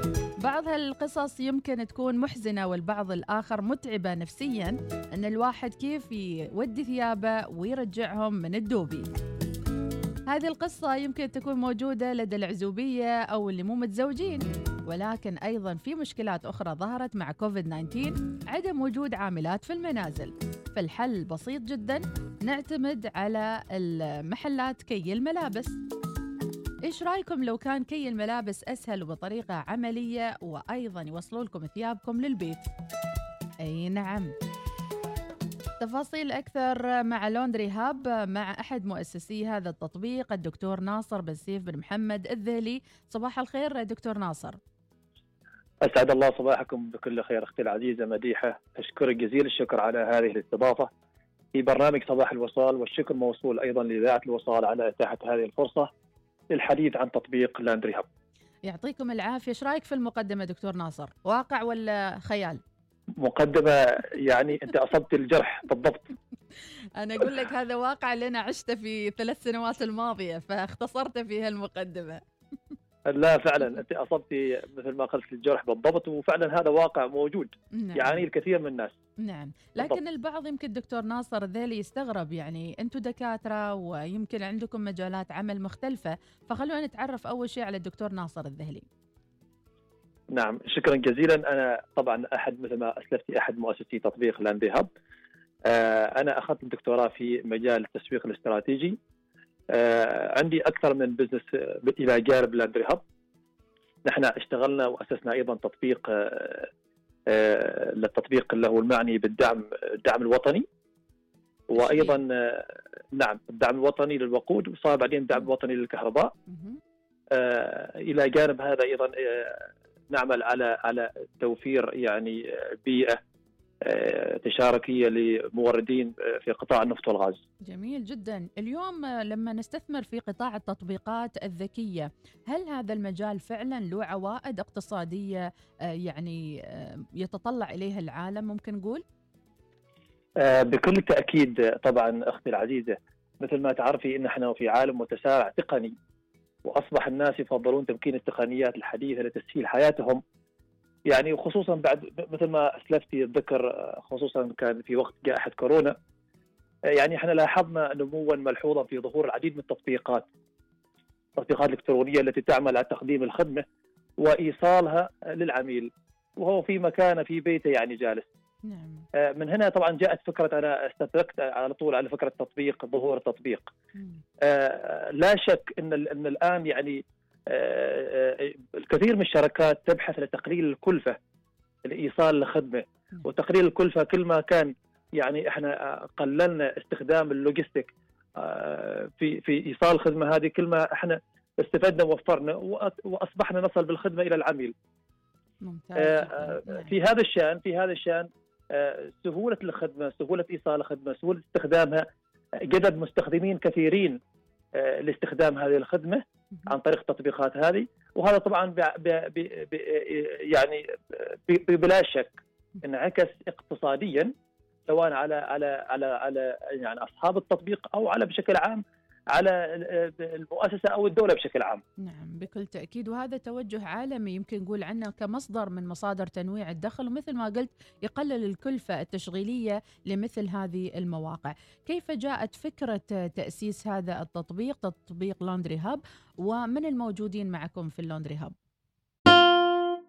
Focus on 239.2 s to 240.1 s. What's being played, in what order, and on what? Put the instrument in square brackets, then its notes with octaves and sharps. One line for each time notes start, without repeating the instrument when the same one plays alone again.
[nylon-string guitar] F4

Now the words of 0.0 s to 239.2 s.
بعض هالقصص يمكن تكون محزنة والبعض الآخر متعبة نفسيا أن الواحد كيف يودي ثيابه ويرجعهم من الدوبي. هذه القصة يمكن تكون موجودة لدى العزوبية أو اللي مو متزوجين ولكن أيضا في مشكلات أخرى ظهرت مع كوفيد 19 عدم وجود عاملات في المنازل. فالحل بسيط جدا نعتمد على المحلات كي الملابس. إيش رأيكم لو كان كي الملابس أسهل وبطريقة عملية وأيضا يوصلوا لكم ثيابكم للبيت؟ أي نعم. تفاصيل أكثر مع لوندري هاب مع أحد مؤسسي هذا التطبيق الدكتور ناصر بن سيف بن محمد الذهلي. صباح الخير دكتور ناصر. أسعد الله صباحكم بكل خير أختي العزيزة مديحة. أشكرك جزيل الشكر على هذه الاستضافة. في برنامج صباح الوصال والشكر موصول أيضا لإذاعة الوصال على إتاحة هذه الفرصة. للحديث عن تطبيق لاندري هاب يعطيكم العافية. إيش رأيك في المقدمة دكتور ناصر؟ واقع ولا خيال؟ مقدمة يعني أنت أصبت الجرح بالضبط. أنا أقول لك هذا واقع اللي أنا عشته في ثلاث سنوات الماضية فاختصرت في هالمقدمة. لا فعلا. أنت أصبتي مثل ما قلت الجرح بالضبط وفعلا هذا واقع موجود نعم. يعانيه الكثير من الناس. نعم. لكن بالضبط. البعض يمكن دكتور ناصر ذيلي يستغرب يعني أنتم دكاترة ويمكن عندكم مجالات عمل مختلفة فخلونا نتعرف أول شيء على الدكتور ناصر الذهلي نعم شكرا جزيلا. أنا طبعا أحد مثل ما أسلفتي أحد مؤسسي تطبيق لاندي هاب. آه أنا أخذت الدكتوراه في مجال التسويق الاستراتيجي. آه عندي أكثر من بزنس آه، إلى جانب لأندري هاب. نحن اشتغلنا وأسسنا أيضا تطبيق آه آه للتطبيق اللي هو المعني بالدعم الدعم الوطني. وأيضا آه نعم الدعم الوطني للوقود وصار بعدين الدعم الوطني للكهرباء. آه إلى جانب هذا أيضا نعمل على على توفير يعني بيئة تشاركية لموردين آه، في قطاع النفط والغاز. جميل جدا، اليوم آه، لما نستثمر في قطاع التطبيقات الذكية، هل هذا المجال فعلا له عوائد اقتصادية يعني يتطلع إليها العالم ممكن نقول؟ بكل تأكيد طبعا أختي العزيزة مثل ما تعرفي إن إحنا في عالم متسارع تقني وأصبح الناس يفضلون تمكين التقنيات الحديثة لتسهيل حياتهم يعني وخصوصا بعد مثل ما أسلفتي الذكر خصوصا كان في وقت جائحه كورونا يعني إحنا لاحظنا نموا ملحوظا في ظهور العديد من التطبيقات التطبيقات الالكترونيه التي تعمل على تقديم الخدمة وإيصالها للعميل وهو في مكانه في بيته يعني جالس. نعم. من هنا طبعا جاءت فكرة أنا استدركت على طول على فكرة تطبيق ظهور التطبيق آه لا شك إن إن الآن يعني آه، آه، الكثير من الشركات تبحث لتقليل الكلفة لإيصال الخدمة. وتقليل الكلفة كل ما كان يعني إحنا قللنا استخدام اللوجيستيك آه، في في إيصال الخدمة هذه كل ما إحنا استفدنا ووفرنا وأصبحنا نصل بالخدمة إلى العميل. ممتاز. نعم. في هذا الشأن في هذا الشأن سهولة الخدمة، سهولة إيصال الخدمة، سهولة استخدامها جذب مستخدمين كثيرين لاستخدام هذه الخدمة عن طريق التطبيقات هذه. وهذا طبعا ب ب ب يعني بلا شك انعكس اقتصاديا سواء على على على على يعني أصحاب التطبيق أو على بشكل عام على المؤسسة أو الدولة بشكل عام. نعم بكل تأكيد. وهذا توجه عالمي يمكن نقول عنه كمصدر من مصادر تنويع الدخل ومثل ما قلت يقلل الكلفة التشغيلية لمثل هذه المواقع. كيف جاءت فكرة تأسيس هذا التطبيق تطبيق لوندري هاب ومن الموجودين معكم في اللوندري هاب